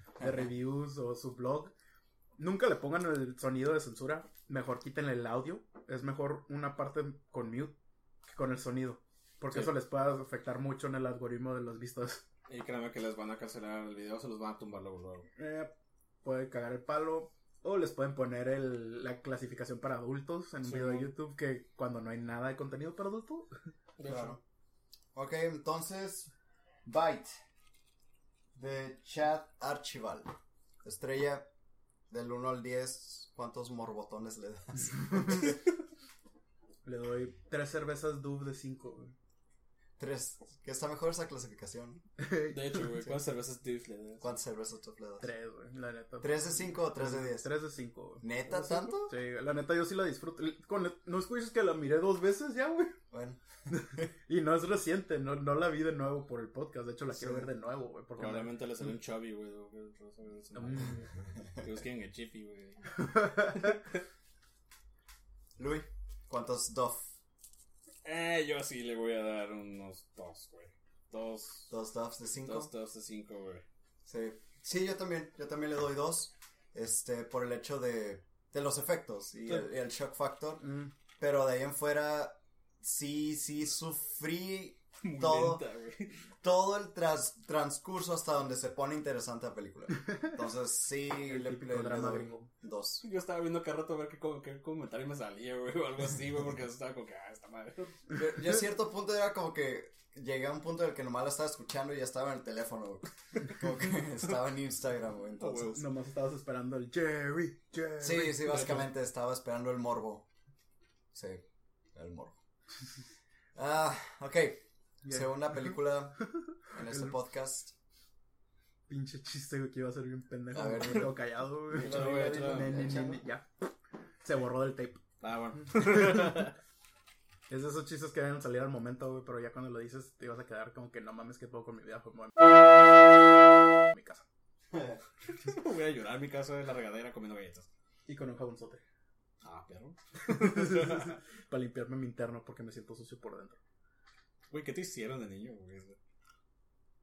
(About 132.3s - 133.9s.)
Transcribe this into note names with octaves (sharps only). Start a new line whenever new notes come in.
E3 E4 E5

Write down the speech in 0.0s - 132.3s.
de reviews o su blog, nunca le pongan el sonido de censura. Mejor quítenle el audio. Es mejor una parte con mute que con el sonido. Porque Sí. eso les puede afectar mucho en el algoritmo de los vistos. Y créanme que les van a cancelar el video, se los van a tumbar luego, luego. Eh, puede cagar el palo. O les pueden poner el- la clasificación para adultos en un Sí, video de. YouTube que cuando no hay nada de contenido para adultos. Claro. Ok, entonces. Byte. De Chad Archival. Estrella. Del 1 al 10. ¿Cuántos morbotones le das? Le doy tres cervezas Dove de 5. Tres. Que está mejor esa clasificación. De hecho, güey, ¿cuántas cervezas Div le das? ¿Cuántas cervezas tú le das? Tres, güey, la neta. ¿Tres de 5 o 3 de 10? 3 de 5, güey. ¿Neta tanto? Sí, la neta yo sí la disfruto. Con- no escuchas que la miré dos veces ya, güey. Bueno. Y no es reciente, no, no la vi de nuevo por el podcast. De hecho, la quiero ver de nuevo, güey. Porque Probablemente le salió un chubby, güey. Mm. Que busquen el chippy, güey. Luis, ¿cuántos Duff? Eh, yo sí le voy a dar unos dos, güey. Dos. ¿Dos Duffs de 5? Dos, dos de cinco, güey. Sí. Sí, yo también. Yo también le doy dos. Este, por el hecho de, de los efectos y, Sí. el, y el shock factor. Mm. Pero de ahí en fuera, sí, sí sufrí Muy todo, lenta, todo el tras- transcurso hasta donde se pone interesante la película. Entonces, sí, El le, le- doy dos. Yo estaba viendo cada rato a ver qué, qué comentario me salía, güey, o algo así, güey, porque estaba como que, ah, esta madre. Yo, yo a cierto punto era como que llegué a un punto en el que nomás la estaba escuchando y ya estaba en el teléfono, güey. Como que estaba en Instagram, güey. Entonces, Nomás estabas esperando el Jerry, Jerry. sí, sí, básicamente estaba esperando el morbo. Sí, el morbo. Ah, ok. Yeah. Segunda película en este podcast. Pinche chiste, güey, que iba a ser bien pendejo. A ver, me quedo callado, güey. Ya. Se borró del tape. Ah, bueno. Es de esos chistes que deben salir al momento, güey, pero ya cuando lo dices te ibas a quedar como que no mames que puedo con mi vida, como en